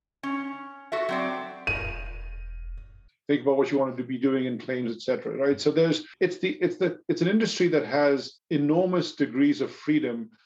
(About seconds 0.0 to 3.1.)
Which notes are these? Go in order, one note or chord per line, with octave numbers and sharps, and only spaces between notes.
C#4
F#4 A4 E5
F#3 C4 D5
E1 D#7